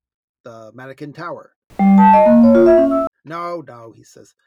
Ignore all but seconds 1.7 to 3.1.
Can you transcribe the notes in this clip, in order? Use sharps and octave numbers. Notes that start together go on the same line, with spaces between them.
G3
A5
D#5
A#3
C#5
F4
E5
C#4
E6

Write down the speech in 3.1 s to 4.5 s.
No, no, he says.